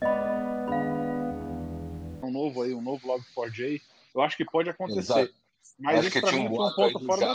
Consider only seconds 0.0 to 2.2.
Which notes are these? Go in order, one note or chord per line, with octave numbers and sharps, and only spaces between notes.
G#3 B3 B4 D5 D#5 B5
D#3 D4 G#4 F5 B5
E2